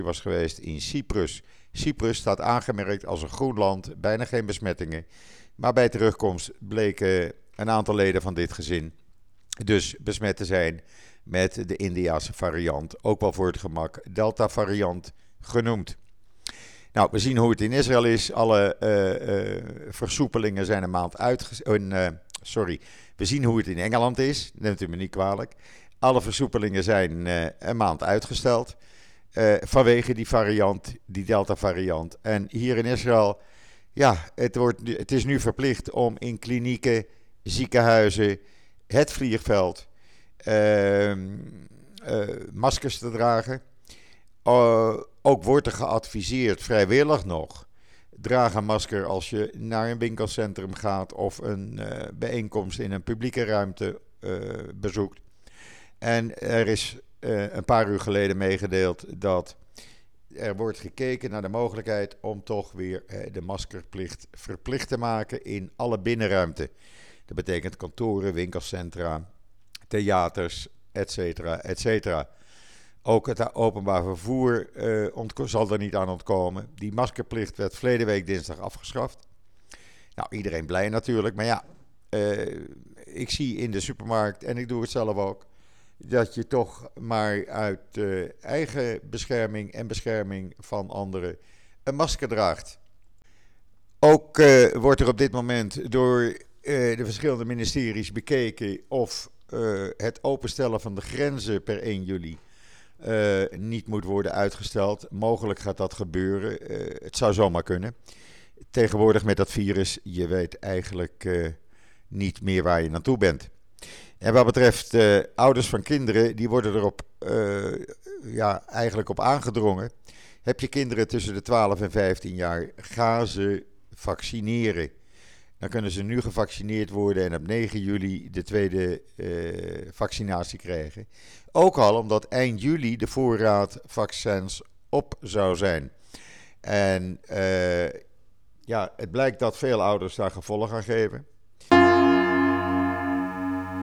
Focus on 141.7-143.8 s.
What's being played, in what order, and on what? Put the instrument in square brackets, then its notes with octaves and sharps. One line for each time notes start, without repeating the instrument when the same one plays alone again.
[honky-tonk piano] F#2 [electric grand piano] F4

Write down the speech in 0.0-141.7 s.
was geweest in Cyprus. Cyprus staat aangemerkt als een groen land, bijna geen besmettingen. Maar bij terugkomst bleken een aantal leden van dit gezin dus besmet te zijn met de Indiase variant, ook wel voor het gemak Delta variant genoemd. Nou, we zien hoe het in Israël is. Alle uh, uh, versoepelingen zijn een maand uitgesteld. Uh, sorry, we zien hoe het in Engeland is. Neemt u me niet kwalijk. Alle versoepelingen zijn een maand uitgesteld. vanwege die variant, die Delta-variant. En hier in Israël, ja, het, wordt, het is nu verplicht om in klinieken, ziekenhuizen, het vliegveld Ehm, eh, maskers te dragen. Uh, ook wordt er geadviseerd, vrijwillig nog, draag een masker als je naar een winkelcentrum gaat of een uh, bijeenkomst in een publieke ruimte bezoekt. En er is een paar uur geleden meegedeeld dat er wordt gekeken naar de mogelijkheid om toch weer de maskerplicht verplicht te maken in alle binnenruimte. Dat betekent kantoren, winkelcentra, theaters, et cetera, et cetera. Ook het openbaar vervoer uh, zal er niet aan ontkomen. Die maskerplicht werd verleden week dinsdag afgeschaft. Nou, iedereen blij natuurlijk, maar ja, uh, ik zie in de supermarkt, en ik doe het zelf ook, dat je toch maar uit uh, eigen bescherming en bescherming van anderen een masker draagt. Ook wordt er op dit moment door de verschillende ministeries bekeken of uh, het openstellen van de grenzen per 1 juli uh, niet moet worden uitgesteld. Mogelijk gaat dat gebeuren. Het zou zomaar kunnen. Tegenwoordig met dat virus, je weet eigenlijk niet meer waar je naartoe bent. En wat betreft ouders van kinderen, die worden erop ja, eigenlijk op aangedrongen. Heb je kinderen tussen de 12 en 15 jaar, ga ze vaccineren. Dan kunnen ze nu gevaccineerd worden en op 9 juli de tweede uh, vaccinatie krijgen. Ook al omdat eind juli de voorraad vaccins op zou zijn. En uh, ja, het blijkt dat veel ouders daar gevolg aan geven.